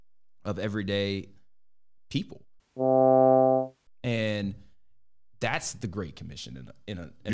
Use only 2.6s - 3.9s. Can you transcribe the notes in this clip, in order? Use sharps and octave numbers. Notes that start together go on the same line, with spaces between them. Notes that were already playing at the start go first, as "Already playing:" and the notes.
C3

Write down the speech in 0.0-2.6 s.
of everyday people,